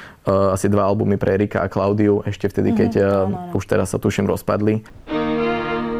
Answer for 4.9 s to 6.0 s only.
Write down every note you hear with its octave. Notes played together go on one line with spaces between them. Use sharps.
D#3 A#3 D#4
F4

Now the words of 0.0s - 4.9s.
uh, asi dva albumy pre Erika a Klaudiu, ešte vtedy, keď uh, áno, áno. už teraz sa tuším rozpadli.